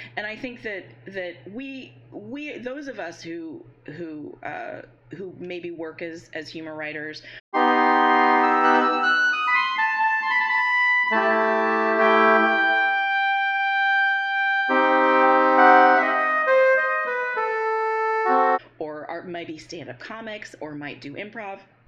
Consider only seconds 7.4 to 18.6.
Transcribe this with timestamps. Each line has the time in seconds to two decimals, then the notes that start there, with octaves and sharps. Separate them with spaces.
7.54 B3 D#4 G4 C6
8.43 E6
8.64 F#6
8.74 E6
8.92 E6
9.03 F#6
9.33 D#6
9.47 B5
9.55 C6
9.78 A5
10.00 A5
10.22 C6
10.30 B5
10.40 A5
10.49 B5
11.07 B5
11.11 A3 E4 G4 A5
12.00 G5
14.69 C4 D#4 G4
15.58 F#5
15.97 E5
16.02 D#5
16.47 C5
16.77 D#5
17.07 B4
17.36 A4
18.25 C4 F#4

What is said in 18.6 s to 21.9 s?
or are maybe stand up comics or might do improv,